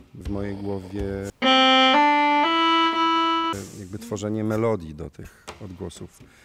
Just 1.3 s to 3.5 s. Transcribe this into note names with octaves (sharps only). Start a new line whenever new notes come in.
C4
D4
E4
E4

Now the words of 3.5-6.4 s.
jakby tworzenie melodii do tych odgłosów